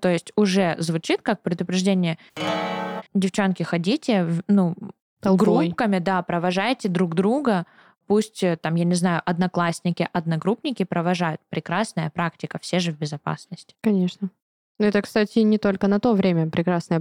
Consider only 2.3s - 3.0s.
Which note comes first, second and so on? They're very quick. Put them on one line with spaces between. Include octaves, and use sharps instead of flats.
D#3 F#3 G#3 A3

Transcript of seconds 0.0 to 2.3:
то есть уже звучит как предупреждение,